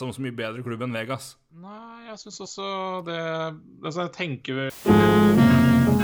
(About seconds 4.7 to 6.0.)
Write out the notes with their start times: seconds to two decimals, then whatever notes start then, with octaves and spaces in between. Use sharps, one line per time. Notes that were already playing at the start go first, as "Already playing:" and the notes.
4.86 G#1 G#2 F3 G#3 A3
5.37 F#1 F2 C3 A#3
5.87 G#3